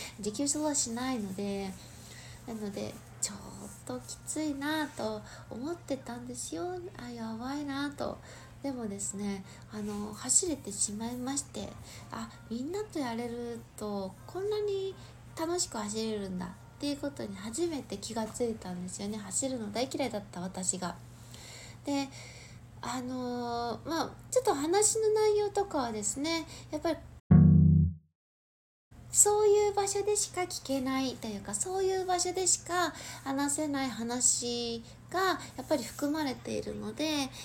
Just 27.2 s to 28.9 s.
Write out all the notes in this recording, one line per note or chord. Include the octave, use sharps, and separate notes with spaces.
F2 D#3 F#3 A#3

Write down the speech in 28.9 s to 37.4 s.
そういう場所でしか聞けないというかそういう場所でしか話せない話がやっぱり含まれているので